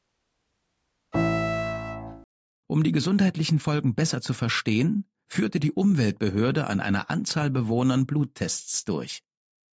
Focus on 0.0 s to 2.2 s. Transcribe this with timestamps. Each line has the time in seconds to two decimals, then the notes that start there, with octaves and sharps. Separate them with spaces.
1.14 A1 E5